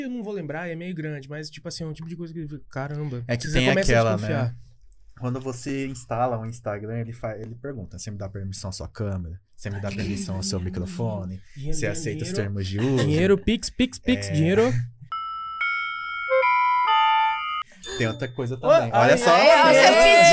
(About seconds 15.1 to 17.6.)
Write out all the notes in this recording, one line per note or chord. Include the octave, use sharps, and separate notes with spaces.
E6
F6 C#7
C5
B5 C7 D7
A5 D#6 F#7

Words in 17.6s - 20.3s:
Tem outra coisa também. Ai, Olha ai, só. ai, você